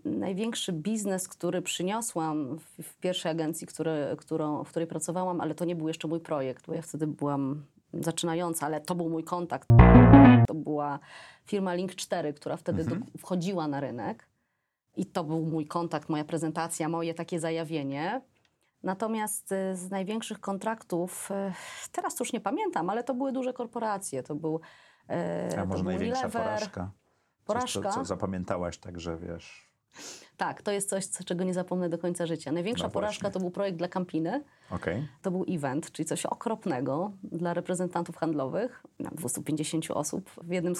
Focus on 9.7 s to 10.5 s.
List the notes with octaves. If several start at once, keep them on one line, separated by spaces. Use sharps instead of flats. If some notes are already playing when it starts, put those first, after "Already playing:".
Already playing: A#2
A#1
A#1 B3
A#2 C#4
B3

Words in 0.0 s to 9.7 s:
Największy biznes, który przyniosłam w, w pierwszej agencji, który, którą, w której pracowałam, ale to nie był jeszcze mój projekt, bo ja wtedy byłam zaczynająca, ale to był mój kontakt.